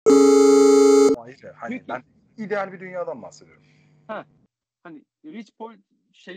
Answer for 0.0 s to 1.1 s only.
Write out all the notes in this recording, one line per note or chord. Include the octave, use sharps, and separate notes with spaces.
C#4 G#4 A4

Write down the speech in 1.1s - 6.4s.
Ayrı. Hani ben ideal bir dünyadan bahsediyorum. Ha. Hani Rich Paul şey